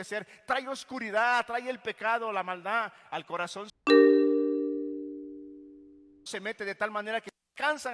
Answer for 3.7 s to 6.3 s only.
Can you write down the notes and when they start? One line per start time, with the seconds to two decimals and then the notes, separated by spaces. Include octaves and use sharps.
3.87 D4 G4 A#4